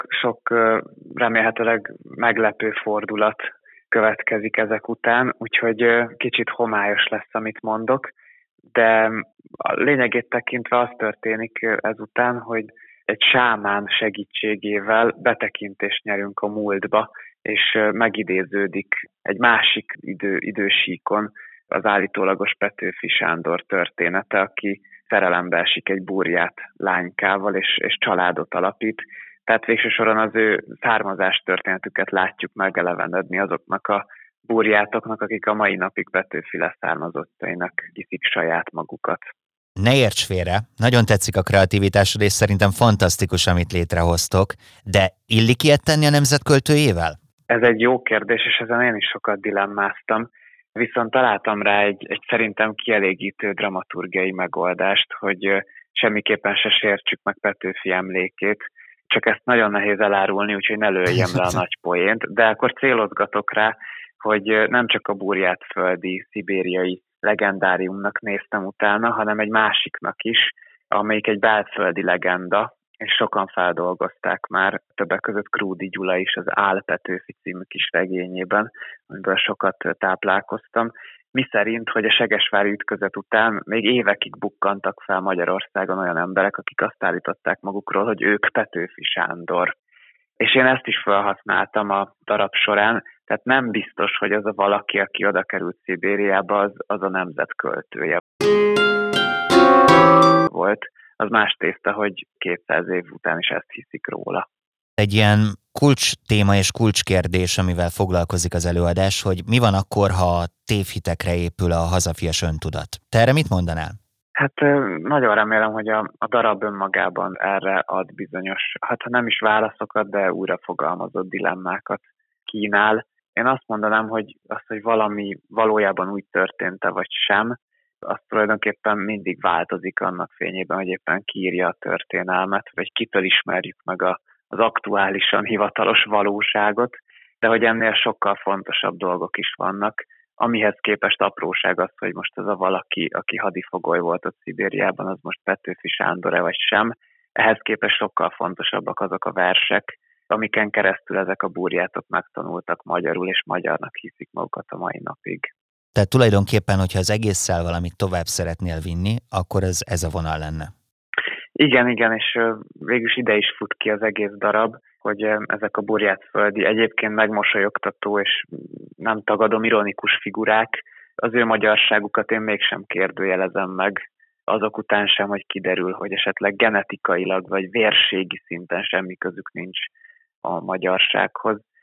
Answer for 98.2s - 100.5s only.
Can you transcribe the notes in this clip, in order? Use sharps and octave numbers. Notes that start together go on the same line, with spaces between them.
G#3 G#4
F5
F5 G5
C4 C#4 F4 F#4
E3 E4 G4 C#5
D6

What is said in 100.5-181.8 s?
volt. Az más tészta, hogy 200 év után is ezt hiszik róla. Egy ilyen kulcs téma és kulcskérdés, amivel foglalkozik az előadás, hogy mi van akkor, ha tévhitekre épül a hazafias öntudat. Te erre mit mondanál? Hát nagyon remélem, hogy a, a darab önmagában erre ad bizonyos, hát ha nem is válaszokat, de újra fogalmazott dilemmákat kínál. Én azt mondanám, hogy az, hogy valami valójában úgy történt-e vagy sem, az tulajdonképpen mindig változik annak fényében, hogy éppen kiírja a történelmet, vagy kitől ismerjük meg a, az aktuálisan hivatalos valóságot, de hogy ennél sokkal fontosabb dolgok is vannak, amihez képest apróság az, hogy most az a valaki, aki hadifogoly volt ott Szibériában, az most Petőfi Sándor-e vagy sem. Ehhez képest sokkal fontosabbak azok a versek, amiken keresztül ezek a burjátok megtanultak magyarul, és magyarnak hiszik magukat a mai napig. Tehát tulajdonképpen, hogyha az egésszel valamit tovább szeretnél vinni, akkor ez, ez a vonal lenne. Igen, igen, és végülis ide is fut ki az egész darab, hogy ezek a burjátföldi, egyébként megmosolyogtató és nem tagadom ironikus figurák, az ő magyarságukat én mégsem kérdőjelezem meg, azok után sem, hogy kiderül, hogy esetleg genetikailag vagy vérségi szinten semmi közük nincs a magyarsághoz,